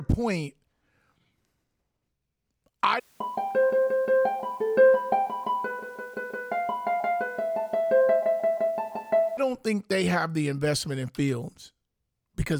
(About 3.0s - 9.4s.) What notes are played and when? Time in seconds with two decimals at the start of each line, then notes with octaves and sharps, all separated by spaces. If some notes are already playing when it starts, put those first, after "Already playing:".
3.20 B5
3.37 G5
3.55 C5
3.72 C5
3.90 C5
4.08 C5
4.25 G5
4.43 B5
4.60 A4
4.77 C5
4.94 B5
5.12 G5
5.30 B5
5.46 B5
5.64 B4
5.82 B4
5.99 B4
6.17 B4
6.33 B4
6.51 F5
6.69 B5
6.87 F5
7.04 F5
7.21 B4
7.38 E5
7.56 A5
7.73 E5
7.91 C5
8.09 E5
8.26 E5
8.43 E5
8.60 E5
8.78 A5
8.95 A5
9.12 E5